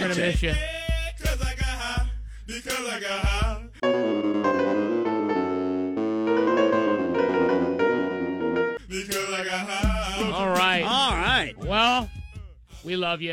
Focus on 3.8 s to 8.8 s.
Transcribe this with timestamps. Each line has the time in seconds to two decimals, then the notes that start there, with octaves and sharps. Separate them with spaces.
3.83 B2 C#5
3.93 B2
4.04 A2
4.13 G#2
4.24 G#2
4.34 G#2
4.44 G2 C5
4.54 F#2
4.59 B4
4.65 G2
4.74 G#2
4.89 A#2
5.05 A2 A4
5.21 G#2
5.29 A4
5.35 F#2
5.97 A2
6.27 A#4
6.37 B4
6.47 A#2 C5
6.57 A2 C#5
6.72 A2 C5
6.87 G#2 C5
6.98 F#2
7.08 F2
7.14 A#4
7.18 F#2 B4
7.29 F#2
7.34 A#4
7.39 F2
7.49 F#2 B4
7.59 F2
7.69 F#2
7.79 G2 A#4
7.89 B2
7.99 F#2
8.10 F#2
8.20 F2
8.31 F#2
8.40 E2 A#4
8.51 F2
8.56 A#4